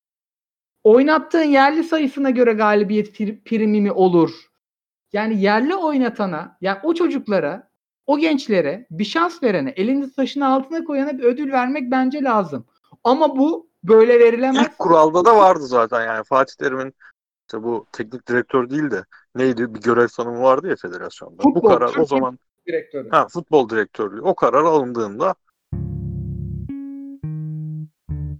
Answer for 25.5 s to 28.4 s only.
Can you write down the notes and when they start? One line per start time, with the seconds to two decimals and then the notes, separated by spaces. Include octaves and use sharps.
25.73 D2 G#2 C#3 F3
26.69 C#4
27.24 D#3
28.09 D#2 D3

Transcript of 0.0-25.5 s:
Oynattığın yerli sayısına göre galibiyet pri- primi mi olur? Yani yerli oynatana, yani o çocuklara, o gençlere bir şans verene, elini taşın altına koyana bir ödül vermek bence lazım. Ama bu böyle verilemez. İlk kuralda da vardı zaten yani Fatih Terim'in işte bu teknik direktör değil de neydi bir görev tanımı vardı ya federasyonda. bu Futbol, karar o zaman direktörü. ha, futbol direktörlüğü o karar alındığında